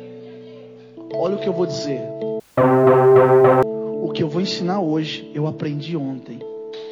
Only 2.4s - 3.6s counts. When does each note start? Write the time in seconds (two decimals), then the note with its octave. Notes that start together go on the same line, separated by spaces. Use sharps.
2.57 C3
2.87 C3
3.16 C3
3.44 C3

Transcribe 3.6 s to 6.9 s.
O que eu vou ensinar hoje, eu aprendi ontem.